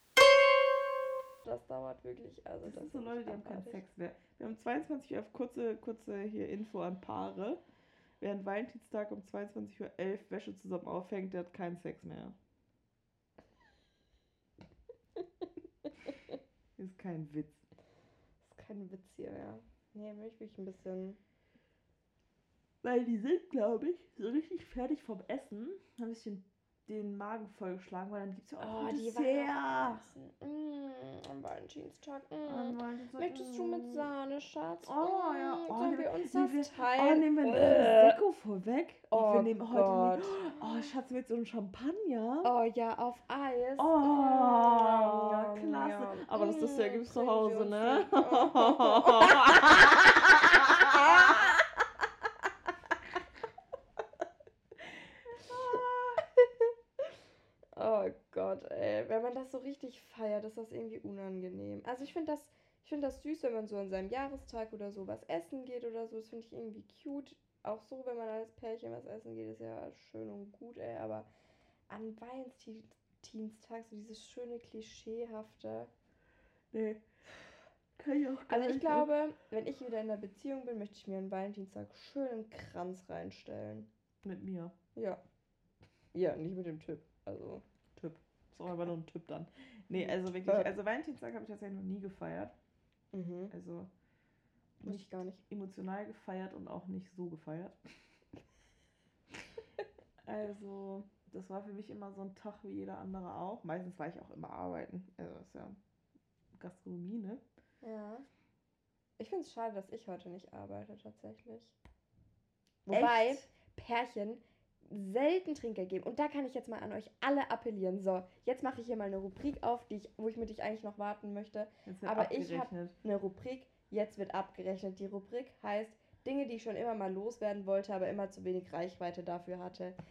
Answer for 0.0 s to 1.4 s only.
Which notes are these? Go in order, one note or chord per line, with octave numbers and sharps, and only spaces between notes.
C5 C#5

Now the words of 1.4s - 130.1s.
Das dauert wirklich. Also Das, das sind so Leute, die haben keinen. Sex mehr. Wir haben 22 Uhr, kurze, kurze hier Info an Paare. Wer an Valentinstag um 22.11 Uhr Wäsche zusammen aufhängt, der hat keinen Sex mehr. Ist kein Witz. ist kein Witz hier, ja. Nee, bin ich ein bisschen. Weil die sind, glaube ich, so richtig fertig vom Essen. Haben ein bisschen den Magen vollgeschlagen, weil dann gibt es ja auch Oh, die Dessert. Weihnachtsessen. Mm, am Valentinstag. Mm. Valentinstag, Möchtest du mit mm. Sahne, Schatz? Oh, Mm, ja. Oh, Sollen nehmen wir uns das wir- teilen? Oh, nehmen wir ein Äh. Prosecco vorweg. Oh, Oh wir nehmen heute Gott. nicht- Oh, Schatz, mit so einem Champagner. Oh ja, auf Eis. Oh, Mm, klasse. ja. Aber das Dessert Mm, gibt's zu Hause, ne? das. Oh Gott, ey. Wenn man das so richtig feiert, ist das irgendwie unangenehm. Also ich finde das, ich finde das süß, wenn man so an seinem Jahrestag oder so was essen geht oder so. Das finde ich irgendwie cute. Auch so, wenn man als Pärchen was essen geht, ist ja schön und gut, ey. Aber an Valentinstag so dieses schöne Klischeehafte. nee. Kann ich auch gar Also ich nicht. glaube, wenn ich wieder in einer Beziehung bin, möchte ich mir an Valentinstag schön einen Kranz reinstellen. Mit mir. Ja. Ja, nicht mit dem Typ. Also. Ist auch aber nur ein Typ dann. Nee, Mhm. also wirklich. Also Valentinstag habe ich tatsächlich noch nie gefeiert. Mhm. Also Muss ich gar nicht. emotional gefeiert und auch nicht so gefeiert. also, das war für mich immer so ein Tag wie jeder andere auch. Meistens war ich auch immer arbeiten. Also, das ist ja Gastronomie, ne? Ja. Ich finde es schade, dass ich heute nicht arbeite, tatsächlich. Wobei Echt? Pärchen selten Trinkgeld geben. Und da kann ich jetzt mal an euch alle appellieren. So, jetzt mache ich hier mal eine Rubrik auf, die ich, wo ich mit dich eigentlich noch warten möchte. Aber ich hab- abgerechnet. Eine Rubrik, jetzt wird abgerechnet. Die Rubrik heißt Dinge, die ich schon immer mal loswerden wollte, aber immer zu wenig Reichweite dafür hatte.